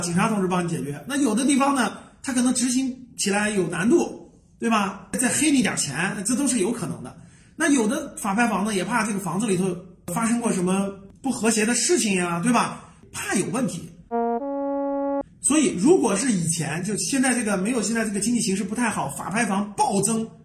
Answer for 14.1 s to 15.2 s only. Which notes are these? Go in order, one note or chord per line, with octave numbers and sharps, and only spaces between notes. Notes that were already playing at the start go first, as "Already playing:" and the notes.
Already playing: A#3
C#4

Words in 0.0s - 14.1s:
警察同志帮你解决。那有的地方呢，他可能执行起来有难度，对吧？再黑你点钱，这都是有可能的。那有的法拍房呢，也怕这个房子里头发生过什么不和谐的事情呀，对吧？怕有问题，